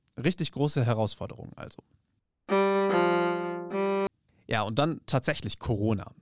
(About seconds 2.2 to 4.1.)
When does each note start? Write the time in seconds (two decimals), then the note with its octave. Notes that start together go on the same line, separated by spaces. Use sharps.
2.49 G3
2.90 F3
3.72 G3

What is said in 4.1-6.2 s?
Ja, und dann tatsächlich Corona.